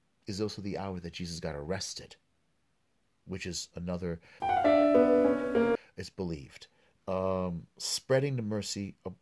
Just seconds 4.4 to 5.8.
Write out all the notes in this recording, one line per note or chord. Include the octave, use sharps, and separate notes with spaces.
G5
F#5
F5
D4 D5 E5
B3
C#4
A#3